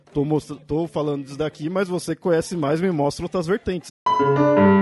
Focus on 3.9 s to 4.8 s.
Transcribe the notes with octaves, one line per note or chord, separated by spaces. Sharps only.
B5
C#3
D4
G2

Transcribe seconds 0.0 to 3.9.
tô, mostra tô falando disso daqui, mas você conhece mais, me mostra outras vertentes.